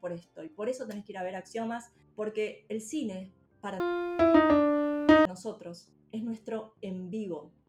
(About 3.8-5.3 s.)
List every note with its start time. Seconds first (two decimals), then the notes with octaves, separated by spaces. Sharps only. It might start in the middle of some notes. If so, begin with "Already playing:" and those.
Already playing: F4
4.19 E4
4.34 D#4
4.50 D4
5.09 D#4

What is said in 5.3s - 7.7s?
nosotros, es nuestro en vivo.